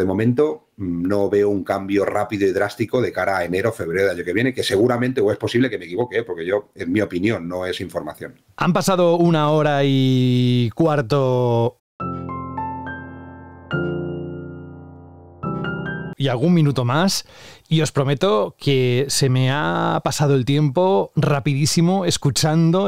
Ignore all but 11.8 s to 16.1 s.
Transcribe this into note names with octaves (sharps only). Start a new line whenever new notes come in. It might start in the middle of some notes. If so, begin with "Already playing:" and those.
F2 C3 F3 E6
C6
A5
G6
F2 D3 F3 F6
D2 C3 E3 G3 E6
F6
G6